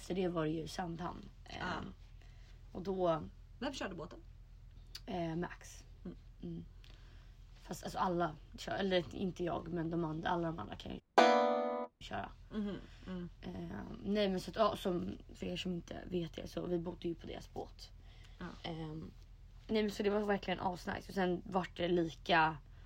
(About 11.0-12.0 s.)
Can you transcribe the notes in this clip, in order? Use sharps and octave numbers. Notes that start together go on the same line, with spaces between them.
A#3 B3 D4 E4 B4